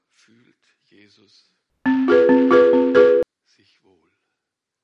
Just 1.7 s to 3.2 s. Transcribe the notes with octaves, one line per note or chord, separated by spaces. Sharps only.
C4
F4 G#4 B4
C4
F4 G#4 B4
C4
F4 G#4 B4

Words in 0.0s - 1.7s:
fühlt Jesus